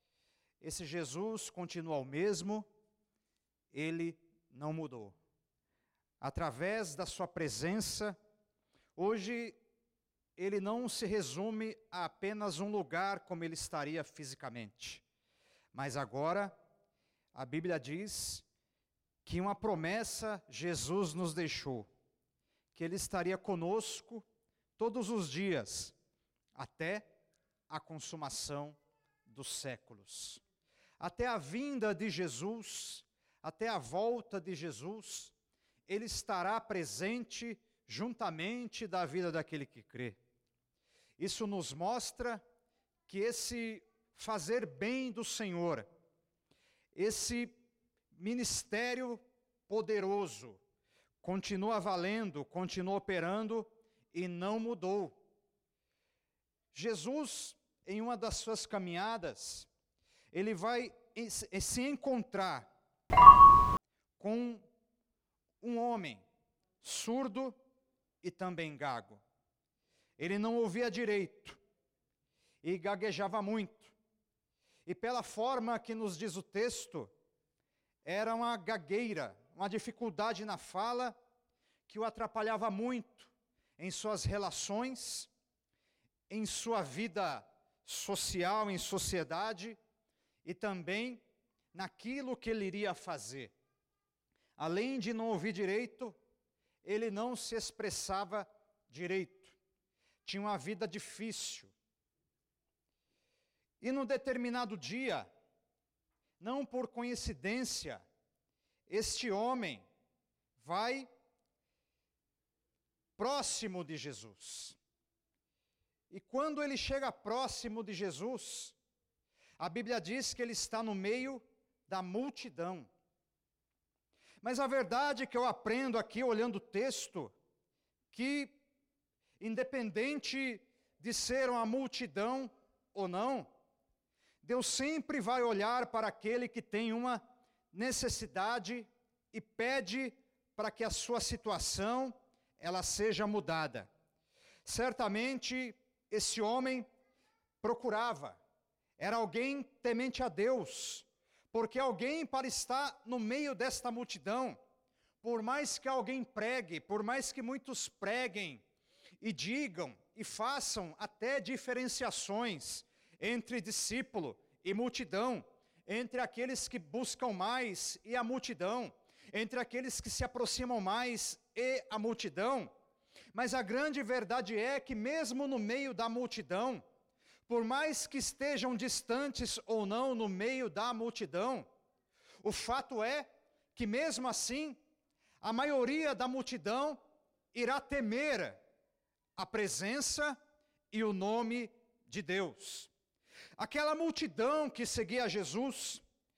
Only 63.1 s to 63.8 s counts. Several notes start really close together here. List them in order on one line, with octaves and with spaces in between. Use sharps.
F#5 B5 D6 C#6